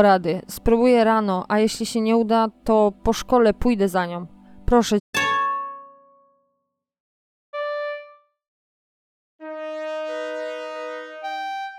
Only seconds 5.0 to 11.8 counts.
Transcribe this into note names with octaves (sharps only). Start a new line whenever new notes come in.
C#5 A5
D5
D#4
B4
B4
G5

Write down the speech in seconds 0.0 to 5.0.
rady. Spróbuję rano, a jeśli się nie uda, to po szkole pójdę za nią. Proszę